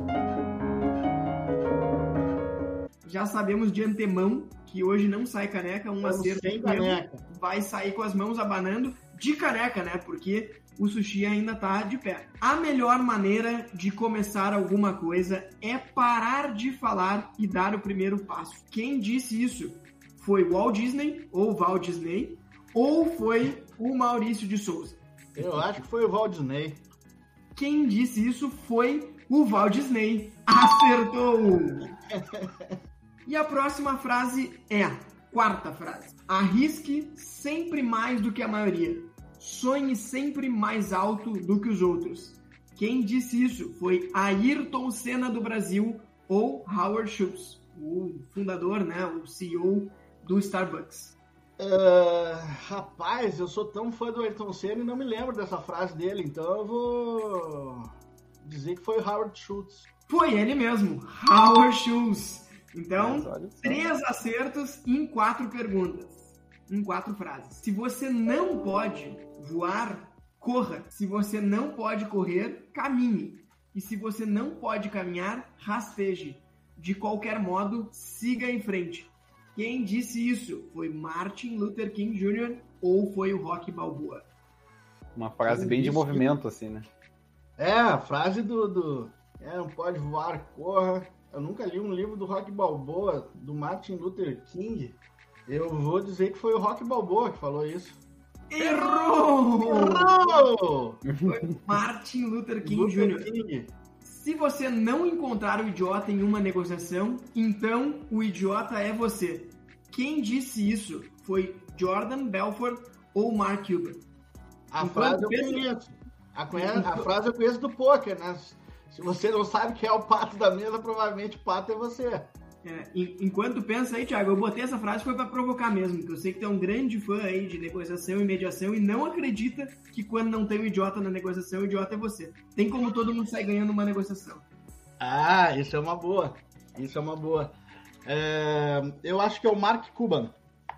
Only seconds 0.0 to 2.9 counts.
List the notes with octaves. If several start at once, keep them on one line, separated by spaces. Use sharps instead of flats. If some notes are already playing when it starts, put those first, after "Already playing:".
Already playing: F#1 F2
F5
G#3 D#5 F#5
G#3
C#2
F#2 C#5 F5
D#3 D#5 F#5
F#2 C#5 F5
C#3 B4 D#5
A#4 C#5
D#2
C#5 F5
D#2
C#5 F5
F#2 B4 D#5
F#2 A#4 C#5
F#2 A#4 C#5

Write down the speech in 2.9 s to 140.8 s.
Já sabemos de antemão que hoje não sai caneca, um Vamos acerto sem caneca. vai sair com as mãos abanando de caneca, né? Porque o sushi ainda tá de pé. A melhor maneira de começar alguma coisa é parar de falar e dar o primeiro passo. Quem disse isso? Foi Walt Disney ou Walt Disney ou foi o Maurício de Souza? Eu acho que foi o Walt Disney. Quem disse isso foi o Walt Disney. Acertou! e a próxima frase é a quarta frase. Arrisque sempre mais do que a maioria. Sonhe sempre mais alto do que os outros. Quem disse isso foi Ayrton Senna do Brasil ou Howard Schultz, o fundador, né, o CEO do Starbucks. Uh, rapaz, eu sou tão fã do Ayrton Senna e não me lembro dessa frase dele, então eu vou dizer que foi o Howard Schultz. Foi ele mesmo, Howard Schultz. Então, três acertos em quatro perguntas, em quatro frases. Se você não pode voar, corra. Se você não pode correr, caminhe. E se você não pode caminhar, rasteje. De qualquer modo, siga em frente. Quem disse isso? Foi Martin Luther King Jr. ou foi o Rock Balboa? Uma frase Quem bem de movimento, assim, né? É, a frase do, do é, não pode voar, corra. Eu nunca li um livro do Rock Balboa, do Martin Luther King. Eu vou dizer que foi o Rock Balboa que falou isso. Errou! Errou! Foi Martin Luther King Luther Jr. King. Se você não encontrar o idiota em uma negociação, então o idiota é você. Quem disse isso foi Jordan Belfort ou Mark Cuban? A Enquanto frase eu pensa- conheço. A, a frase eu conheço do poker, né? Se você não sabe quem é o pato da mesa, provavelmente o pato é você. É, en- enquanto pensa aí, Thiago, eu botei essa frase foi pra provocar mesmo, porque eu sei que tu é um grande fã aí de negociação e mediação e não acredita que quando não tem o idiota na negociação, o idiota é você. Tem como todo mundo sair ganhando uma negociação. Ah, isso é uma boa. Isso é uma boa. É, eu acho que é o Mark Cuban.